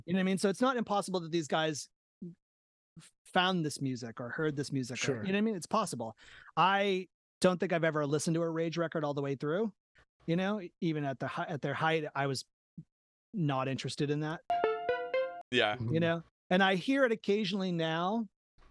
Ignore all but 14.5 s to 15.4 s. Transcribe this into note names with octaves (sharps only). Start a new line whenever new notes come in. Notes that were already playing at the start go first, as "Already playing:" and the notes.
Already playing: F5
A4
B4
C5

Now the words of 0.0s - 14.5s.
You know what I mean? So it's not impossible that these guys f- found this music or heard this music. or- you know what I mean? It's possible. I don't think I've ever listened to a Rage record all the way through. You know, even at the at their height, I was not interested in that.